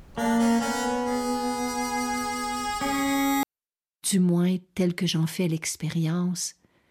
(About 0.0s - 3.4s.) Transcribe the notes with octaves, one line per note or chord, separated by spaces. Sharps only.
A#3 D4
C#4
B3 C#4
G#4
C#4 G#4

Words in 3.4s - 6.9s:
du moins telle que j'en fais l'expérience,